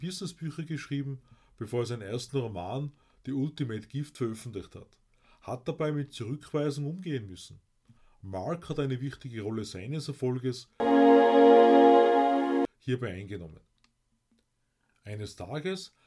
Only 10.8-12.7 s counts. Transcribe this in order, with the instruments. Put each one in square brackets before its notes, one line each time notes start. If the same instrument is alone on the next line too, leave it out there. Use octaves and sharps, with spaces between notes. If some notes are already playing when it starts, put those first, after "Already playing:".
Already playing: [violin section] A#3 C#4 F4 G#4